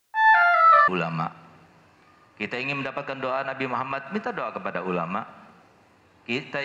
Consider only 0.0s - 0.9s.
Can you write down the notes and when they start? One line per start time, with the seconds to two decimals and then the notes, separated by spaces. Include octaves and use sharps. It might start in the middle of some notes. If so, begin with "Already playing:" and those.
0.15 A5
0.34 F5
0.54 E5
0.73 D5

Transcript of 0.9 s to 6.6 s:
ulama. Kita ingin mendapatkan doa Nabi Muhammad, minta doa kepada ulama. Kita